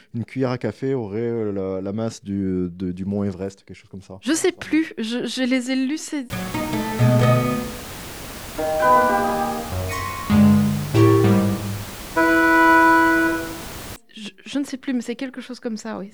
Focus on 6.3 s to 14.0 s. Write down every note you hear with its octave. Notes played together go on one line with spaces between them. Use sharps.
F#3
D#4
A3
B2 G#3
D2 B3 D#5
D#3
B3 B4 G5
A#3
G4
D#5 G#5
F#2
C6 C#6 A#6 B6 C#7 D#7
G2 D3 G#3
A2 E4 G4 A#4 C#6 A6
G#2 G3
E4 B4